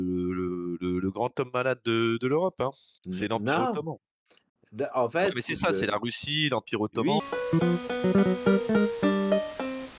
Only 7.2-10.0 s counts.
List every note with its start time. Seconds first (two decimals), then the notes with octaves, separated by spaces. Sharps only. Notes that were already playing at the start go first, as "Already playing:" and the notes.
Already playing: C#4
7.32 B4
7.53 E3
7.61 F3 B3
7.90 B3
8.04 F#3
8.15 G3 B3
8.26 F#3
8.46 G3 A#4
8.69 A3
8.75 G#3 A#4
9.03 G3 D4
9.32 D#5
9.60 C4